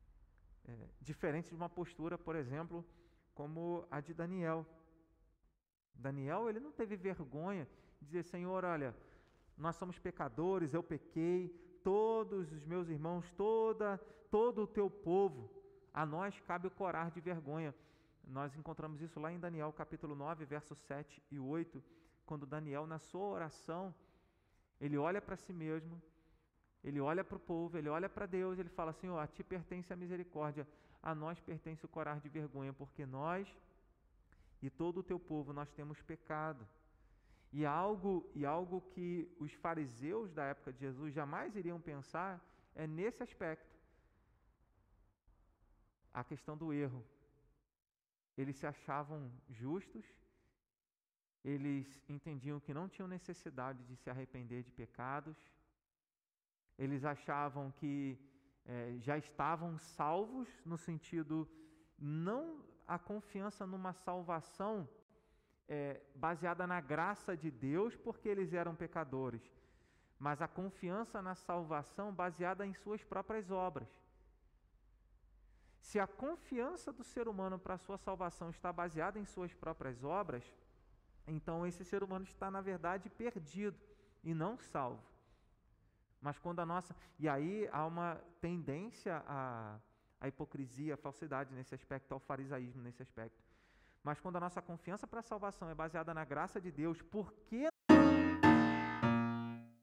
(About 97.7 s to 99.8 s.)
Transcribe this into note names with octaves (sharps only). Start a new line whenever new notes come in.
F2 D#3 C#4 D#4
A#1 D#3 A5
A#2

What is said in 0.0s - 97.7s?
É, diferente de uma postura, por exemplo, como a de Daniel. Daniel, ele não teve vergonha de dizer, Senhor, olha, nós somos pecadores, eu pequei, todos os meus irmãos, toda, todo o teu povo, a nós cabe corar de vergonha. Nós encontramos isso lá em Daniel capítulo 9, versos 7 e 8, quando Daniel, na sua oração, ele olha para si mesmo, ele olha para o povo, ele olha para Deus, ele fala: Senhor, a ti pertence a misericórdia, a nós pertence o corar de vergonha, porque nós e todo o teu povo nós temos pecado. E algo, e algo que os fariseus da época de Jesus jamais iriam pensar é nesse aspecto. A questão do erro. Eles se achavam justos, eles entendiam que não tinham necessidade de se arrepender de pecados, eles achavam que é, já estavam salvos, no sentido, não a confiança numa salvação é, baseada na graça de Deus, porque eles eram pecadores, mas a confiança na salvação baseada em suas próprias obras. Se a confiança do ser humano para a sua salvação está baseada em suas próprias obras, então esse ser humano está, na verdade, perdido e não salvo. Mas quando a nossa. E aí há uma tendência à, à hipocrisia, à falsidade nesse aspecto, ao farisaísmo nesse aspecto. Mas quando a nossa confiança para a salvação é baseada na graça de Deus, porque